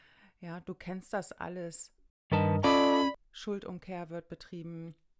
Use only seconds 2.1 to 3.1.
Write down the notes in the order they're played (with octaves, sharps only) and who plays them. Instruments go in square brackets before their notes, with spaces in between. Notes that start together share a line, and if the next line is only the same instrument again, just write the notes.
[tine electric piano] G2 A#4 D#5 [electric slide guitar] D#3 B4 A5
[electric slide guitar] C#4 [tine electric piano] F4 A4 D#5 [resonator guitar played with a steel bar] D5 [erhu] B5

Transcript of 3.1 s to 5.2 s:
Schuldumkehr wird betrieben.